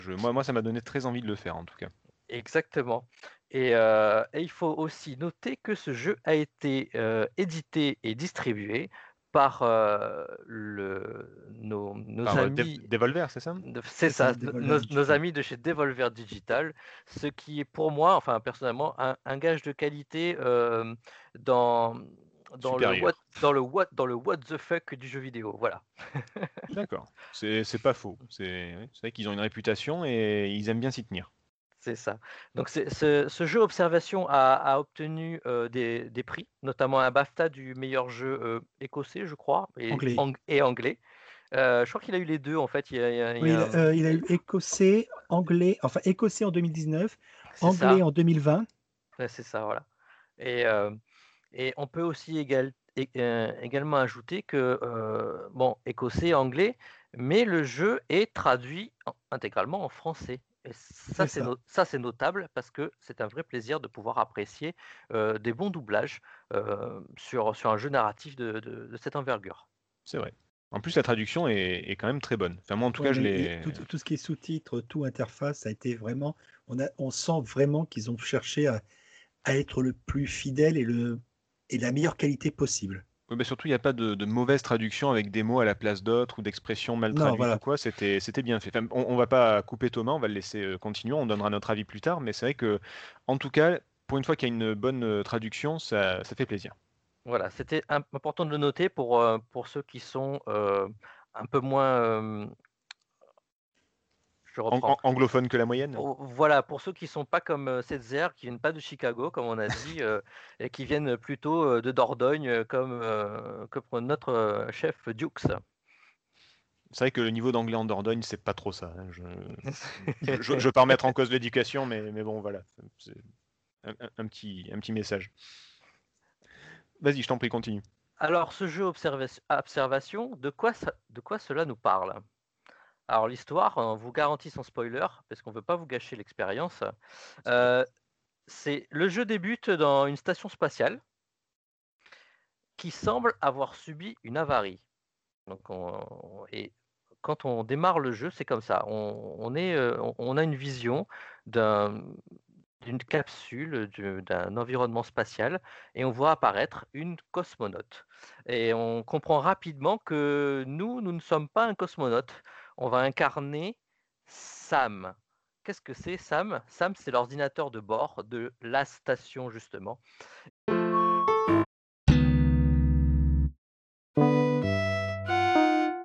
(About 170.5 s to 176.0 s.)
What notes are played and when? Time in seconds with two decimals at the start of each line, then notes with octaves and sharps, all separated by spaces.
170.68 F3 A3
170.93 C#6
171.28 A4
171.48 G#1 E4
172.08 C#2 D#3 B3
174.17 D3 B3 B4
174.64 G2 E5
175.26 F4 F#5
175.56 D#4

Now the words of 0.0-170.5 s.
Je- Moi, moi, ça m'a donné très envie de le faire en tout cas. Exactement. Et, euh, et il faut aussi noter que ce jeu a été euh, édité et distribué par euh, le, nos, nos Par, amis. Dev- Devolver, c'est ça? De- C'est ça, nos, amis de chez Devolver Digital, ce qui est pour moi, enfin personnellement, un, un gage de qualité euh, dans, dans, le what, dans, le what, dans le what the fuck du jeu vidéo. Voilà. D'accord. C'est c'est pas faux. C'est vrai qu'ils ont une réputation et ils aiment bien s'y tenir. C'est ça. Donc ce, ce jeu Observation a, a obtenu euh, des, des prix, notamment un BAFTA du meilleur jeu euh, écossais, je crois, et Anglais. ang- et anglais. Euh, je crois qu'il a eu les deux en fait. Il a, il y a- il y Oui, il, a- a, euh, il a eu écossais, anglais, enfin écossais en 2019, c'est ça. anglais en 2020. Ouais, c'est ça, voilà. Et, euh, et on peut aussi égal- euh, également ajouter que, euh, bon, écossais, anglais, mais le jeu est traduit en- intégralement en français. Et ça, C'est no- notable parce que c'est un vrai plaisir de pouvoir apprécier euh, des bons doublages euh, sur, sur un jeu narratif de, de- de cette envergure. C'est vrai. En plus, la traduction est, est quand même très bonne. Enfin, moi, en tout Ouais, cas, je l'ai. Tout, tout ce qui est sous-titres, tout interface, ça a été vraiment. On, a, on sent vraiment qu'ils ont cherché à, à être le plus fidèle et, le, et la meilleure qualité possible. Oui, bah, surtout, il n'y a pas de, de mauvaise traduction avec des mots à la place d'autres ou d'expressions mal Non, traduites voilà. ou quoi. C'était, c'était bien fait. Enfin, on, on va pas couper Thomas, on va le laisser euh, continuer. On donnera notre avis plus tard. Mais c'est vrai que, en tout cas, pour une fois qu'il y a une bonne euh, traduction, ça, ça fait plaisir. Voilà, c'était im- important de le noter pour, euh, pour ceux qui sont euh, un peu moins. euh, je reprends. anglophone que la moyenne. Oh, Voilà, pour ceux qui sont pas comme euh, Setzer, qui viennent pas de Chicago, comme on a dit, euh, et qui viennent plutôt euh, de Dordogne, euh, comme, euh, notre euh, chef Dukes. C'est vrai que le niveau d'anglais en Dordogne, c'est pas trop ça. hein. Je, je, je, pas remettre en cause l'éducation, mais, mais bon, voilà. C'est un, un- un petit, un petit message. Vas-y, je t'en prie, continue. Alors, ce jeu observa- observation, de quoi, ça- de quoi cela nous parle? Alors, l'histoire, on vous garantit sans spoiler, parce qu'on ne veut pas vous gâcher l'expérience. Euh, c'est le jeu débute dans une station spatiale qui semble avoir subi une avarie. Donc, on- et quand on démarre le jeu, c'est comme ça. On, on est, euh, on- a une vision d'un- d'une capsule, du- d'un environnement spatial et on voit apparaître une cosmonaute. Et on comprend rapidement que nous, nous ne sommes pas un cosmonaute. On va incarner Sam. Qu'est-ce que c'est Sam? Sam, c'est l'ordinateur de bord de la station, justement.